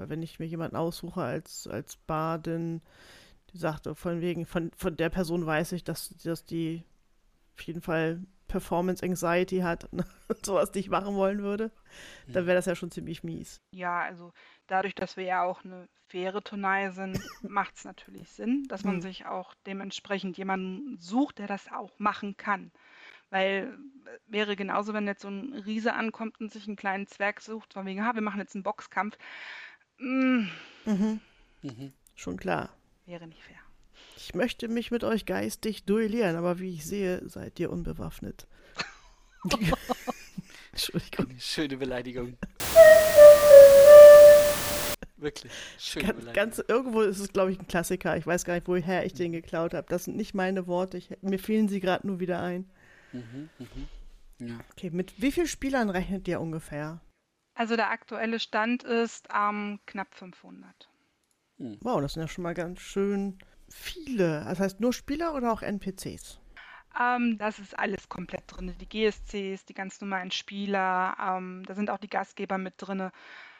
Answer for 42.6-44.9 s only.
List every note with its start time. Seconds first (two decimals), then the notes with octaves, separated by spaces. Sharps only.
42.76 E5
42.82 D#5
43.16 D5
43.50 C#5
43.84 D5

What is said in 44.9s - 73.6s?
Wirklich. Schöne Ganz, Beleidigung. ganz, irgendwo ist es, glaube ich, ein Klassiker. Ich weiß gar nicht, woher ich den geklaut habe. Das sind nicht meine Worte. Ich, mir fielen sie gerade nur wieder ein. Mhm, mhm. Ja. Okay, mit wie vielen Spielern rechnet ihr ungefähr? Also der aktuelle Stand ist ähm, knapp 500. Wow, das sind ja schon mal ganz schön viele. Das heißt nur Spieler oder auch NPCs? Ähm, das ist alles komplett drin. Die GSCs, die ganz normalen Spieler, ähm, da sind auch die Gastgeber mit drin.